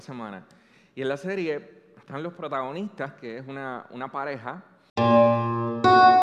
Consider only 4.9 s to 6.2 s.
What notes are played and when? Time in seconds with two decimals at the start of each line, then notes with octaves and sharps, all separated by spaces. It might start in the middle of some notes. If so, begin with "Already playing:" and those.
4.97 A#2
5.84 F#4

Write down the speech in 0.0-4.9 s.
semana. Y en la serie están los protagonistas, que es una, pareja.